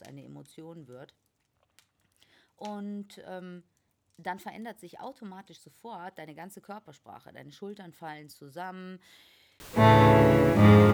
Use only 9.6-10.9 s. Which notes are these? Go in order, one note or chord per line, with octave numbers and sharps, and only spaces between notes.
D2 A2 C#3 E3 A3
F2 G#2 D3 F3 G#3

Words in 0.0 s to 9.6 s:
eine Emotion wird. Und ähm, dann verändert sich automatisch sofort deine ganze Körpersprache. Deine Schultern fallen zusammen.